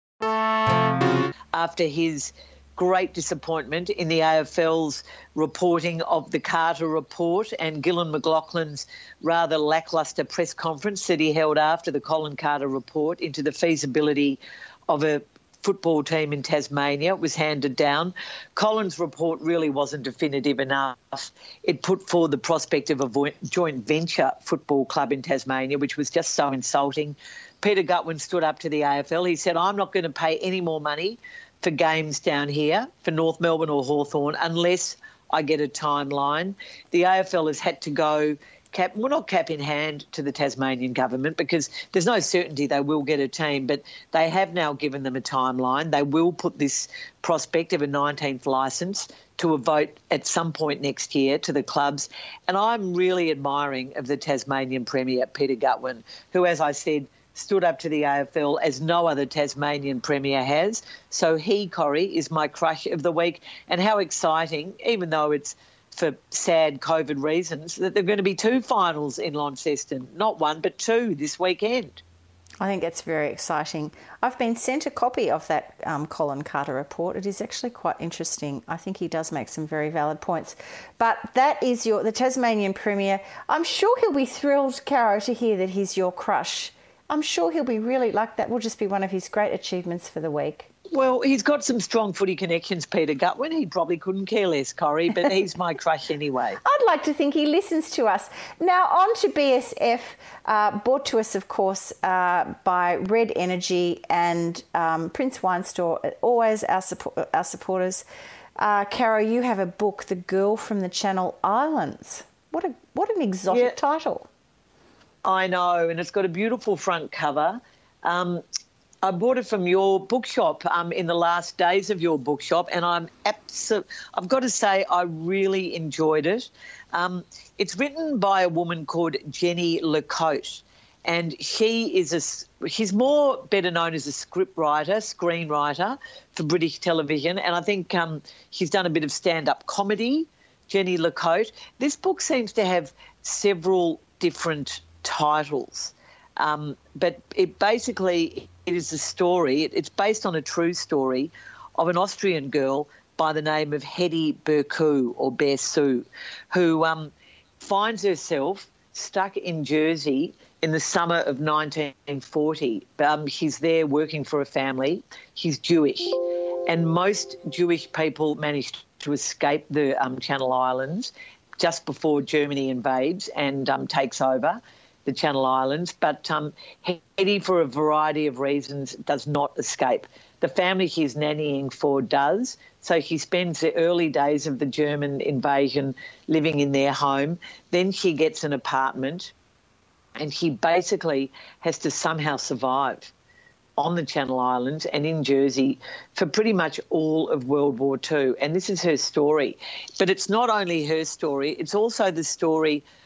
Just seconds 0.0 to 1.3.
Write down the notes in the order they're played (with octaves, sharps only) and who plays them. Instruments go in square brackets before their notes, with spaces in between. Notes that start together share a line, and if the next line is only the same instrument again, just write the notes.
[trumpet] A3 [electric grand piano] A4
[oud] C3 F3
[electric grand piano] C#3 F4 F#4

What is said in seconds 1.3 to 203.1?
after his great disappointment in the AFL's reporting of the Carter report and Gillon McLachlan's rather lacklustre press conference that he held after the Colin Carter report into the feasibility of a football team in Tasmania was handed down. Colin's report really wasn't definitive enough. It put forward the prospect of a joint venture football club in Tasmania, which was just so insulting. Peter Gutwein stood up to the AFL. He said, I'm not going to pay any more money for games down here for North Melbourne or Hawthorn unless I get a timeline. The AFL has had to go cap, well, not cap in hand to the Tasmanian government because there's no certainty they will get a team, but they have now given them a timeline. They will put this prospect of a 19th licence to a vote at some point next year to the clubs. And I'm really admiring of the Tasmanian Premier, Peter Gutwein, who, as I said, stood up to the AFL as no other Tasmanian Premier has. So he, Corrie, is my crush of the week. And how exciting, even though it's for sad COVID reasons, that there are going to be two finals in Launceston. Not one, but two this weekend. I think it's very exciting. I've been sent a copy of that um, Colin Carter report. It is actually quite interesting. I think he does make some very valid points. But that is your the Tasmanian Premier. I'm sure he'll be thrilled, Caro, to hear that he's your crush. I'm sure he'll be really like that. Will just be one of his great achievements for the week. Well, he's got some strong footy connections, Peter Gutwein. He probably couldn't care less, Corrie, but he's my crush anyway. I'd like to think he listens to us. Now, on to BSF, uh, brought to us, of course, uh, by Red Energy and um, Prince Wine Store, always our, support, our supporters. Uh, Caro, you have a book, The Girl from the Channel Islands. What, a, what an exotic Yeah. title. I know, and it's got a beautiful front cover. Um, I bought it from your bookshop um, in the last days of your bookshop, and I'm absolute. I've got to say, I really enjoyed it. Um, it's written by a woman called Jenny Lecoat, and she is a. She's more better known as a script writer, screenwriter for British television, and I think um, she's done a bit of stand-up comedy. Jenny Lecoat. This book seems to have several different titles. Um, but it basically it is a story. It, it's based on a true story of an Austrian girl by the name of Hedy Bercu or Bersu, who um, finds herself stuck in Jersey in the summer of 1940. Um, she's there working for a family. She's Jewish, and most Jewish people managed to escape the um, Channel Islands just before Germany invades and um, takes over the Channel Islands. But um, Hedy, for a variety of reasons, does not escape. The family she's nannying for does. So she spends the early days of the German invasion living in their home. Then she gets an apartment and she basically has to somehow survive on the Channel Islands and in Jersey for pretty much all of World War II. And this is her story. But it's not only her story, it's also the story